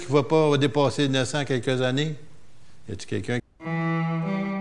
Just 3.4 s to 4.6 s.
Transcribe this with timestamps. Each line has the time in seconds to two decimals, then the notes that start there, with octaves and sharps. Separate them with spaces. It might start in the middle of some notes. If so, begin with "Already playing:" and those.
3.62 E3
4.25 G3